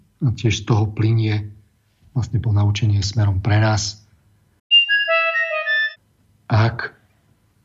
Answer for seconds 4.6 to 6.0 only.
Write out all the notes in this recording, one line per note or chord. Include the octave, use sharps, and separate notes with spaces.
F7
G#6
E5
A#6
D#5
A6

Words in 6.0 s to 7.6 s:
ak